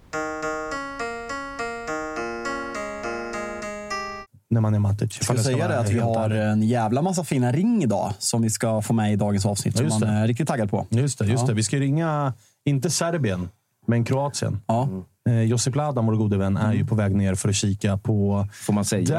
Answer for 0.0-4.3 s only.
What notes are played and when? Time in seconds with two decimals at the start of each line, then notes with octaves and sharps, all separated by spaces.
0.13 D#3
0.43 D#3
0.72 C#4
1.00 A#3
1.30 C#4
1.59 A#3
1.88 D#3
2.16 A#2
2.45 C#4
2.75 G#3
3.04 A#2
3.33 G#3
3.62 G#3
3.91 G4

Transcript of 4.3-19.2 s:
När man är Matic. Jag ska säga det att vi har en jävla massa fina ring idag som vi ska få med i dagens avsnitt. Ja, Som man är riktigt taggad på. Just det, just Ja. det. Vi ska ringa, inte Serbien, men Kroatien. Ja. Eh, Josip Ladam, vår gode vän, är ju på väg ner för att kika på Får man säga?